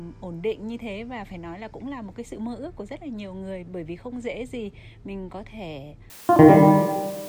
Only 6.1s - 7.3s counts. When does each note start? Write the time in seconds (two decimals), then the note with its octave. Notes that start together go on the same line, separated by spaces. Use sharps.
6.29 F4
6.39 D#3
6.49 G3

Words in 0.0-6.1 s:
ổn định như thế và phải nói là cũng là một cái sự mơ ước của rất là nhiều người bởi vì không dễ gì mình có thể